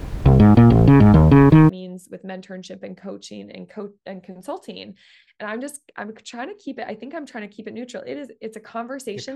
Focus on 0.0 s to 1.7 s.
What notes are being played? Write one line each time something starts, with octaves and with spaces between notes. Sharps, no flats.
C2
G#2
A#2
A1
C#3
G#2
D#2
C#3
D#3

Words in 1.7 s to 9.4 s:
means with mentorship and coaching and coach and consulting. And I'm just, I'm trying to keep it, I think I'm trying to keep it neutral. It is, it's a conversation,